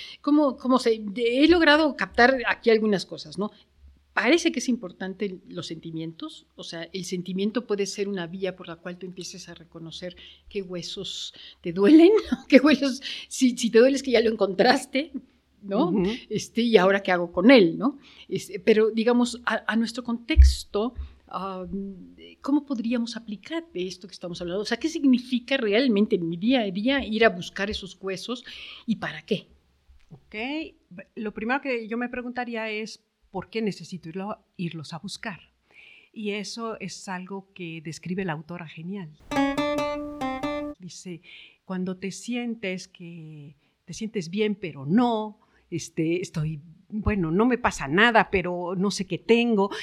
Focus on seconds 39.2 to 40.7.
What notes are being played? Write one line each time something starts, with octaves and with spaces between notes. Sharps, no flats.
D4
C#4
D4
D4
C4
D4